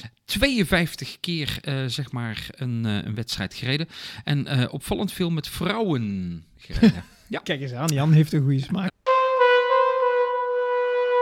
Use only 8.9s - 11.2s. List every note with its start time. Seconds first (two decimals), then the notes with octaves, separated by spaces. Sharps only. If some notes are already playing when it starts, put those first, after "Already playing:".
9.07 C5
9.38 B4
9.70 C5
10.01 B4
10.33 B4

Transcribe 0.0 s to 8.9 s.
52 keer eh, zeg maar een, een wedstrijd gereden. En opvallend veel met vrouwen gereden. Ja. Kijk eens aan, Jan heeft een goede smaak.